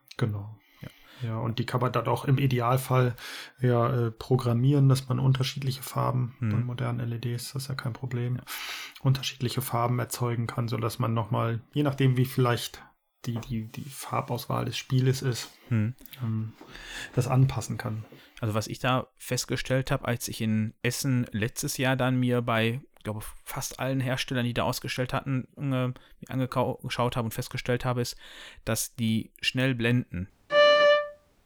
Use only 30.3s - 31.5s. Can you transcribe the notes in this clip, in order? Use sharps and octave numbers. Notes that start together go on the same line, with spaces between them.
D5